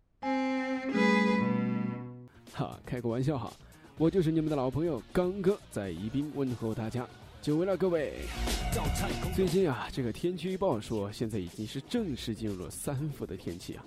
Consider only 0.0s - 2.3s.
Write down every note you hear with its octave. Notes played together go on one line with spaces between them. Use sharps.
C4 G#5
G3 A3 C#4 G#4 B4
B2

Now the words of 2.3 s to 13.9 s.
哈，开个玩笑哈，我就是你们的老朋友刚哥，在宜宾问候大家，久违了各位。最近啊，这个天气预报说现在已经是正式进入了三伏的天气啊！